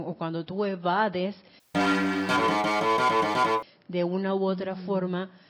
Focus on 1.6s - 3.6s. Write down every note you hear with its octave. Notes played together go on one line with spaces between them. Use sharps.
F#2
B2
A2
G#2
G#2
A2
B2
A2
G#2
B2
A2